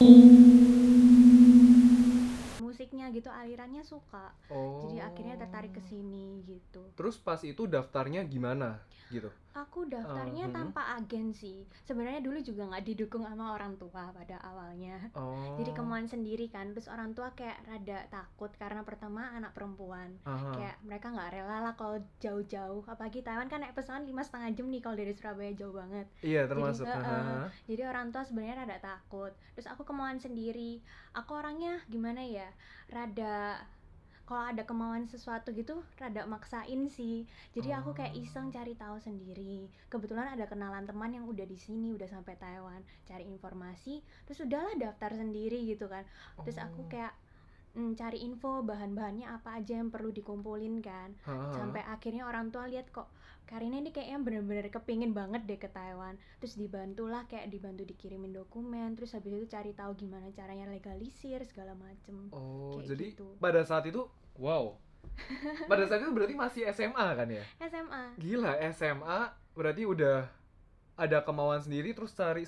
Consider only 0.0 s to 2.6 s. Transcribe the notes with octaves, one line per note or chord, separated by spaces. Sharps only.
A#3 B3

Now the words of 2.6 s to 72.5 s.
musiknya gitu alirannya suka. Oh. Jadi akhirnya tertarik ke sini gitu. Terus pas itu daftarnya gimana gitu? Aku daftarnya Uh, hmm. tanpa agen sih. Sebenarnya dulu juga nggak didukung sama orang tua pada awalnya. Oh. Jadi kemauan sendiri kan, terus orang tua kayak rada takut karena pertama anak perempuan. Aha. Kayak mereka nggak rela lah kalau jauh-jauh, apalagi Taiwan kan naik pesawat lima setengah jam nih kalau dari Surabaya jauh banget. Iya termasuk. Jadi, aha. uh-uh. Jadi orang tua sebenarnya rada takut. Terus aku kemauan sendiri. Aku orangnya gimana ya? Rada kalau ada kemauan sesuatu gitu rada maksain sih jadi aku kayak Oh. iseng cari tahu sendiri kebetulan ada kenalan teman yang udah di sini udah sampai Taiwan cari informasi terus udahlah daftar sendiri gitu kan terus Oh. aku kayak mm, cari info bahan-bahannya apa aja yang perlu dikumpulin kan Hah? sampai akhirnya orang tua lihat kok Karina ini kayaknya bener-bener kepingin banget deh ke Taiwan terus dibantulah kayak dibantu dikirimin dokumen terus habis itu cari tahu gimana caranya legalisir segala macem Oh, Kayak jadi gitu. pada saat itu wow. pada saat itu berarti masih SMA kan ya? SMA Gila, SMA berarti udah ada kemauan sendiri terus cari